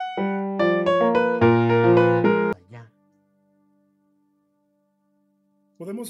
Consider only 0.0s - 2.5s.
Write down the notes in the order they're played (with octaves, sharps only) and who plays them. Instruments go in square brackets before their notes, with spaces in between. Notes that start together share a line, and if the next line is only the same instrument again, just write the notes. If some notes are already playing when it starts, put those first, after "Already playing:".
Already playing: [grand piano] F#5
[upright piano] G3
[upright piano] F3 [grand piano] D5
[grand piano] C#5
[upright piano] A#3
[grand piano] B4
[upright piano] A#2 [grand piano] A#4
[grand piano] A#4
[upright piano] F3
[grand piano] B4
[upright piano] G#3 [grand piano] A#4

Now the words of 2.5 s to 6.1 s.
allá? Podemos